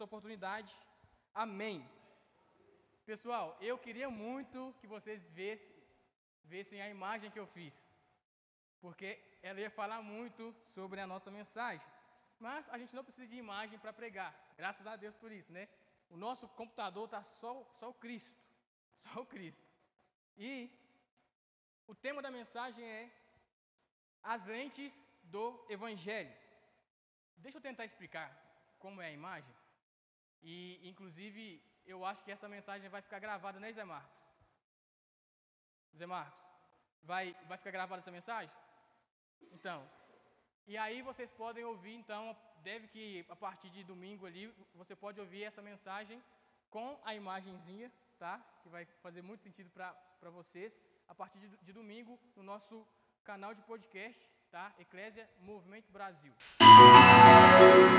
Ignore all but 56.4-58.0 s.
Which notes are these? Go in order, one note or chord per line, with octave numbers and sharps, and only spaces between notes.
A2 B5
B2
F#2 A5
A2
F#2 E5
C#5
F#4
F#4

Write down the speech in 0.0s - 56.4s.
oportunidade. Amém. Pessoal, eu queria muito que vocês vissem, vissem a imagem que eu fiz, porque ela ia falar muito sobre a nossa mensagem. Mas a gente não precisa de imagem para pregar, graças a Deus por isso, né? O nosso computador está só, só o Cristo, só o Cristo. E o tema da mensagem é as lentes do Evangelho. Deixa eu tentar explicar como é a imagem. E, inclusive, eu acho que essa mensagem vai ficar gravada, né, Zé Marcos? Zé Marcos, vai, vai ficar gravada essa mensagem? Então, e aí vocês podem ouvir, então, deve que a partir de domingo ali, você pode ouvir essa mensagem com a imagenzinha, tá? Que vai fazer muito sentido para vocês. A partir de, de domingo, no nosso canal de podcast, tá? Eclésia Movimento Brasil,